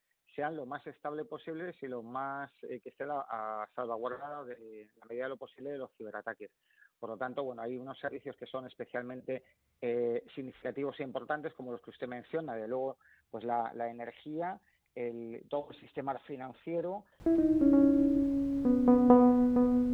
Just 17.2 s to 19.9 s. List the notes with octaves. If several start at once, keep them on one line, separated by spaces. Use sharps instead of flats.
E4
D#4
C#4
C#4
B3
B3
B3
B3